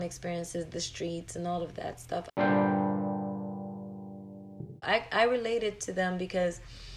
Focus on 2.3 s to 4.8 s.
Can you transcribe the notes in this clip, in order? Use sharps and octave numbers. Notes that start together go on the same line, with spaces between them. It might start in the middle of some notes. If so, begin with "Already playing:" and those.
G2 A#2 D3 G3 C5 G5